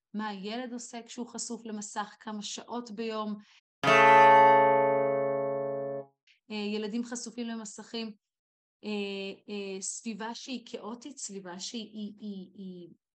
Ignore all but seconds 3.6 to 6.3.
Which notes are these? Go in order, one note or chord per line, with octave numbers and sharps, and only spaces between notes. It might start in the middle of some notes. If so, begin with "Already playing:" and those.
C#3 A3